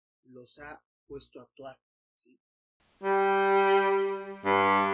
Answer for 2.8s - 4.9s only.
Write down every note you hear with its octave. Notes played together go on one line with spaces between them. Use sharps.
G3
G2